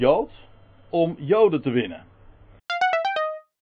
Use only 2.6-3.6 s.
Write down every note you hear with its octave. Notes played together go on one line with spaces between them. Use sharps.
F5
F#5
E5
G5
D#5